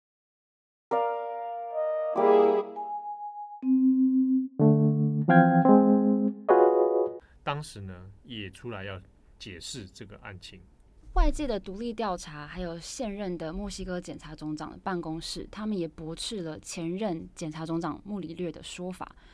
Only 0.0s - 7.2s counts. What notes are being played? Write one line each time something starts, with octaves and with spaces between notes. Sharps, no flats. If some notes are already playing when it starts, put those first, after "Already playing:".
A#4 D5 F5
D#5
G3 A#3 E4 G#4 D6
G#5
C4
D3 A3
E3 F3 C4 F5 G5 G#6
G#3 C4
F4 F#4 G#4 B4 C#5 D#5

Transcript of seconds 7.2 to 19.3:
当时呢也出来要解释这个案情。外界的独立调查，还有现任的墨西哥检察总长的办公室，他们也驳斥了前任检察总长穆里略的说法，